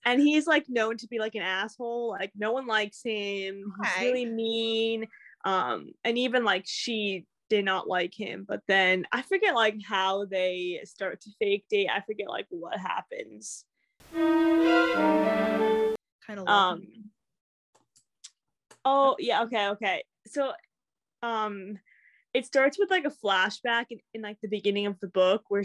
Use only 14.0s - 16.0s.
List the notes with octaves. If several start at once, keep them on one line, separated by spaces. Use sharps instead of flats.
D#4 E4
B4 C5 F5
G3 A3 D4 D#4
E5
A4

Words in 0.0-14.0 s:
and he's like known to be like an asshole like no one likes him Okay. he's really mean um and even like she did not like him but then i forget like how they start to fake date i forget like what happens